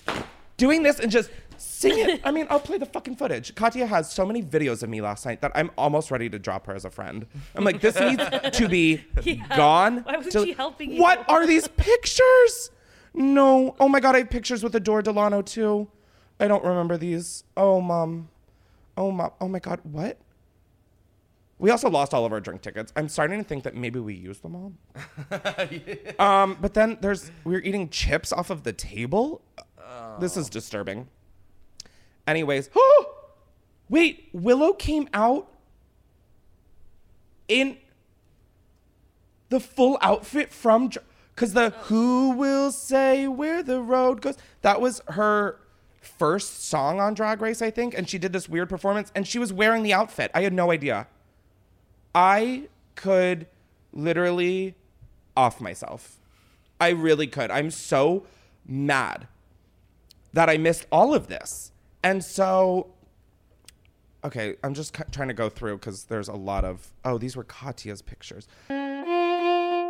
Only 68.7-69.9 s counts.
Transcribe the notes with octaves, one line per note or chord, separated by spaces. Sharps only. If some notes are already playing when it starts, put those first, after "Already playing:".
Already playing: C#4
F4
F4